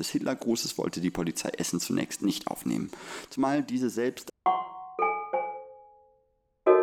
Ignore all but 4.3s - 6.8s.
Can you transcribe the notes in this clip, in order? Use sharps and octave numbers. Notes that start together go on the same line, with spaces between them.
F#5 A#5 C6 C#6
A4 G#5
C5 G#5
D#4 F#4 A4 A#4 C#5 D#5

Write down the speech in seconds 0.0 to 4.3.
des Hitlergrußes wollte die Polizei Essen zunächst nicht aufnehmen, zumal diese selbst